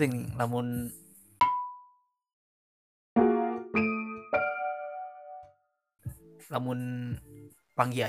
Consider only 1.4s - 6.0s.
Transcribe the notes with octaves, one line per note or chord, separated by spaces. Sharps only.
B5
A#3 F4 F#4 G#4
A3 D#6 D7 D#7
D5 F#5 F6 D7